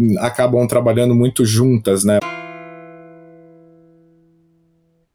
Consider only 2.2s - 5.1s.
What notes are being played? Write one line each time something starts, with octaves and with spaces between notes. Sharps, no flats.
E3 F4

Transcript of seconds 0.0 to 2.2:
acabam trabalhando muito juntas, né?